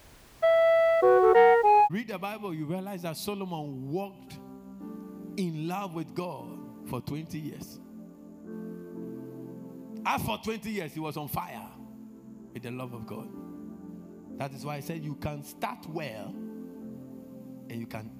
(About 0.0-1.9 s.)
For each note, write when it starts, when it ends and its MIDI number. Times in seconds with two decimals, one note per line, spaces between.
0.43 1.02 76
1.02 1.30 66
1.02 1.18 71
1.22 1.34 69
1.34 1.62 70
1.34 1.54 78
1.63 1.79 68
1.63 1.84 80